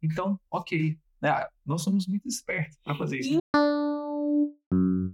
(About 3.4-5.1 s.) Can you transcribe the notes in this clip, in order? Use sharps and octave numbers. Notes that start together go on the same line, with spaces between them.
D4
F#2